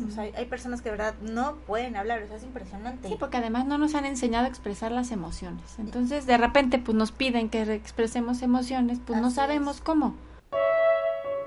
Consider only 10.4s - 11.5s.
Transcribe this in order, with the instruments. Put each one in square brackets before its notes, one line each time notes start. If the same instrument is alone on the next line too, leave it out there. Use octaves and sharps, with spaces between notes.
[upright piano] C#5 [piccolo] E5
[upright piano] C#5